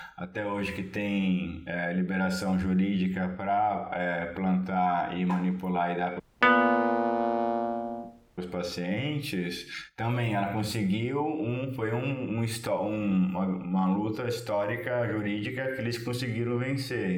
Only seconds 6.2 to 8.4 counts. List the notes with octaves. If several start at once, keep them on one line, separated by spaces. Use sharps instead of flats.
A#2 B3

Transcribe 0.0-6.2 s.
até hoje que tem é, liberação jurídica para é, plantar e manipular e dar para